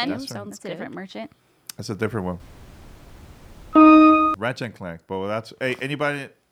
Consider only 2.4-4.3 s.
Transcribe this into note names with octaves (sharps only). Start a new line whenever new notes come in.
D#4 D#6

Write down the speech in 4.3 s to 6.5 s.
Ratchet and Clank. But that's, hey, anybody